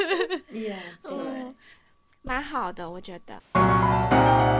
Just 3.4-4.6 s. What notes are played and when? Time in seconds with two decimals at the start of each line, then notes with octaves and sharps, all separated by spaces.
3.55 C2 A#2 F#3 C#6
3.69 C#6
3.82 B5
3.92 A5
4.11 C2 A#2 G3 C4 D#4 F#5
4.26 G5
4.39 F#5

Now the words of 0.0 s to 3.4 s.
对。蛮好的，我觉得。